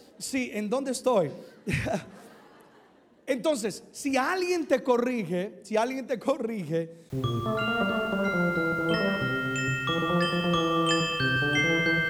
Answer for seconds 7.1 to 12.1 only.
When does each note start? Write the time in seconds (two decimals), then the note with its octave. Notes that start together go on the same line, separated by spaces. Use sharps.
7.12 C3
7.24 A#2 D6
7.46 A3
7.57 F6 C7 F7
7.68 A#3
7.81 G3
7.89 A3 D6
8.12 G3
8.22 F6 C7 F7
8.33 F3
8.56 E3 F6
8.78 E3
8.89 A3 A#6 E7 G7
9.00 G3
9.21 C3 F6
9.54 A#6 E7 G7
9.87 E3 D6
10.02 E3
10.09 F3
10.21 A6 E7 G7
10.32 F3
10.44 F3
10.54 E3 D6
10.86 A6 E7 G7
11.20 C3 G6
11.42 D3
11.53 C7 G7
11.64 E3
11.86 E3 G6